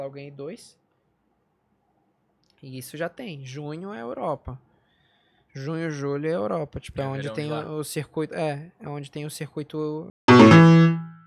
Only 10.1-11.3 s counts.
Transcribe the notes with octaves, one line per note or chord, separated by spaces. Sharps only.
B2
A2
E3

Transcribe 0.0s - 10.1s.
eu ganhei dois. E isso já tem. Junho é Europa. Junho, julho é Europa. Tipo, É é onde tem o circuito. É, é onde tem o circuito